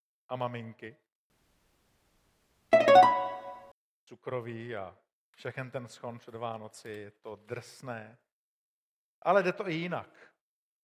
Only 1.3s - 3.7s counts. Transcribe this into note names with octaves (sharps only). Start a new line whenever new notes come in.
E5
D#5
C#5
F#5
B5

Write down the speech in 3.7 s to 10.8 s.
cukroví a všechen ten schon před Vánoci, je to drsné. Ale jde to i jinak.